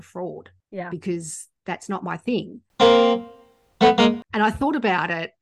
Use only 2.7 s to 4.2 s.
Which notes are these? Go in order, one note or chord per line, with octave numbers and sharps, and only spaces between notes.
A#3 C4
A3 B3
G#3 A#3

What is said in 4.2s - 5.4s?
And I thought about it.